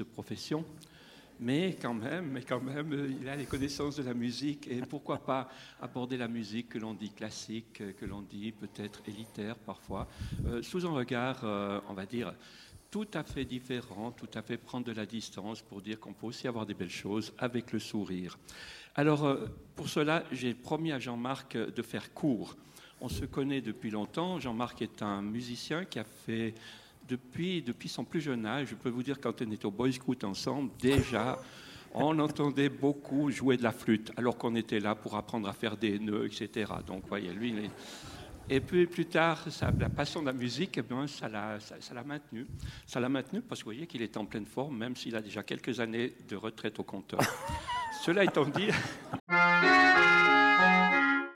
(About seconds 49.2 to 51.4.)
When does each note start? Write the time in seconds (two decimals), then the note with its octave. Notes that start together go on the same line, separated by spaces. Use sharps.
49.30 F3 F4
49.62 G#3 C#4 F4 F#4
49.94 F3 F4 G#4
50.25 G#3 C#4 F4
50.58 F#3
50.90 C#4 F4